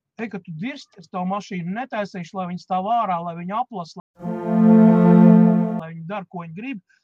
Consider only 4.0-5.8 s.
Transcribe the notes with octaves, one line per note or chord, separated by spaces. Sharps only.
F3 A3